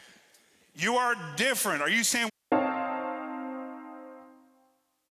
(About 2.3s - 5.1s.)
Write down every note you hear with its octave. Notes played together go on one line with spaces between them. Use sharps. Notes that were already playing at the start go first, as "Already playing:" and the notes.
C4 D#4 C#5 F5 A5